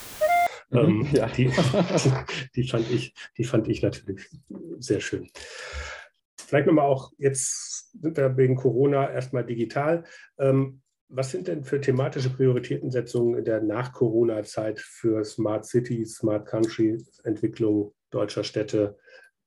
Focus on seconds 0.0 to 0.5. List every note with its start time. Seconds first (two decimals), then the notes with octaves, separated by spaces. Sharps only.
0.21 D#5
0.28 F5